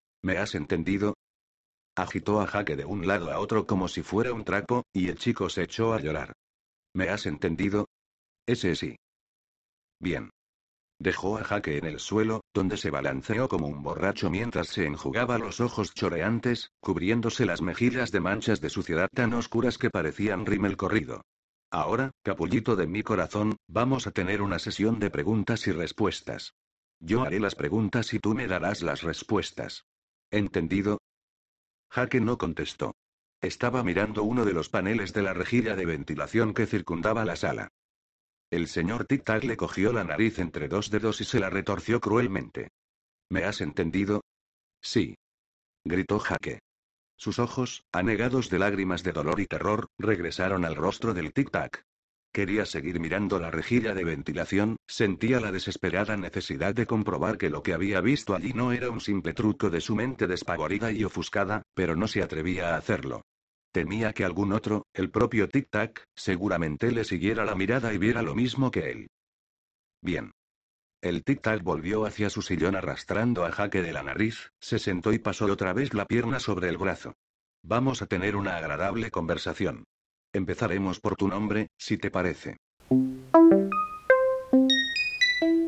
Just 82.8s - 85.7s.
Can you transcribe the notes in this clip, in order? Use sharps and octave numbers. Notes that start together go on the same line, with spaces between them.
C3
E4
G3
D#6
C5
C4
A#6
D#7
B6
E4